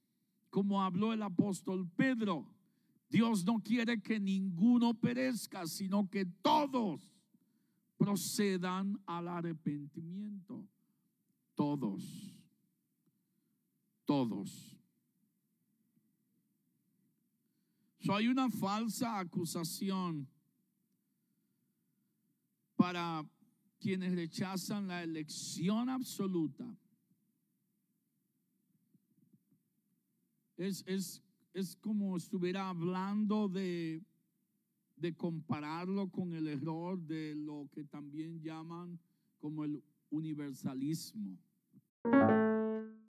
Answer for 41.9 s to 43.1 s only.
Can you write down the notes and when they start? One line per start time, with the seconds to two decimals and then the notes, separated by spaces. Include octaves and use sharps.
42.05 A#3
42.13 C#4
42.21 A2
42.29 A3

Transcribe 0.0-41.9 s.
como habló el apóstol Pedro. Dios no quiere que ninguno perezca, sino que todos procedan al arrepentimiento. Todos. Todos. So, hay una falsa acusación para quienes rechazan la elección absoluta. Es, es, es como estuviera hablando de, de compararlo con el error de lo que también llaman como el universalismo.